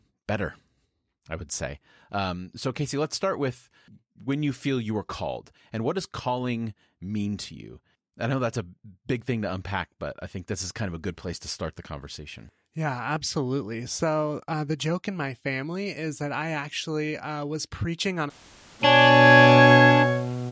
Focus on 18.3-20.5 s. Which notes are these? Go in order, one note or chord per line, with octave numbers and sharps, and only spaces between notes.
B2 D4 C#5 G#5